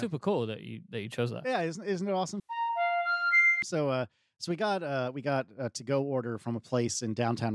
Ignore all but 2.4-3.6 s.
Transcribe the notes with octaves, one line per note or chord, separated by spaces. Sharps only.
A#5
F5
F6
C7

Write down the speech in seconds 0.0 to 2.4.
super cool that you that you chose that. Yeah, isn't, isn't it awesome?